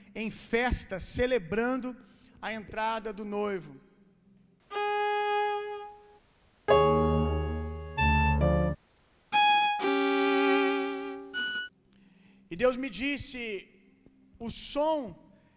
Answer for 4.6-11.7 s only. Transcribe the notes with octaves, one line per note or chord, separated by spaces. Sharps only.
G#4
D#2 G#4 C#5
D2 C#3 A5
F3 D5
G#5
C#4 G4
F#6